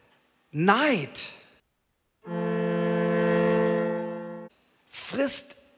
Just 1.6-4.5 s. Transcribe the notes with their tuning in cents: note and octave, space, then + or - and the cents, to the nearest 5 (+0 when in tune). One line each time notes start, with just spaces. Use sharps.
F3 -30 A3 +0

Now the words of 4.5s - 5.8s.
frisst